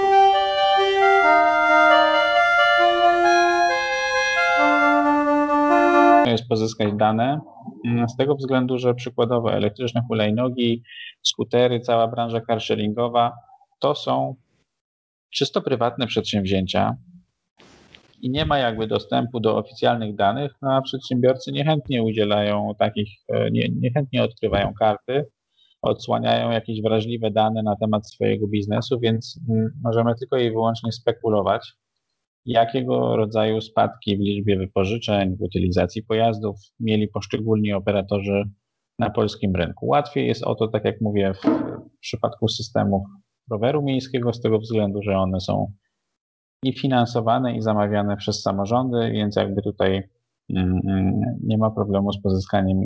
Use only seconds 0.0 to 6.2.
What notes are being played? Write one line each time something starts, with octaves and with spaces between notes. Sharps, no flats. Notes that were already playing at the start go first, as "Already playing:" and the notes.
Already playing: G4
G5
D5
G5
G4
F5
D#4
F5
D#4
D5
F5
F5
D5
F4
F4
G#5
G#5
C5
G#5
C5
F5
D4
D4
D4
D4
D4
F4
D4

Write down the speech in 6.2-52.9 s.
jest pozyskać dane, y, z tego względu, że przykładowo elektryczne hulajnogi, skutery, cała branża carsharingowa to są czysto prywatne przedsięwzięcia, i nie ma jakby dostępu do oficjalnych danych, no a przedsiębiorcy niechętnie udzielają takich, e, nie, niechętnie odkrywają karty, odsłaniają jakieś wrażliwe dane na temat swojego biznesu, więc mm, możemy tylko i wyłącznie spekulować, jakiego rodzaju spadki w liczbie wypożyczeń, w utylizacji pojazdów mieli poszczególni operatorzy na polskim rynku. Łatwiej jest o to, tak jak mówię, w przypadku systemów roweru miejskiego, z tego względu, że one są i finansowane, i zamawiane przez samorządy, więc jakby tutaj mm, mm, nie ma problemu z pozyskaniem